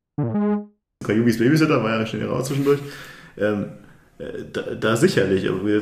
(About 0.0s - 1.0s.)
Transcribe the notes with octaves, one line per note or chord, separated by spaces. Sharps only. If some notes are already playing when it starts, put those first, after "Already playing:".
D3
A#2
A2
G#3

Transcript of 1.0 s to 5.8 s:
Kajubis Babysitter, war ja schon raus zwischendurch. Ähm, äh, da, da, sicherlich, aber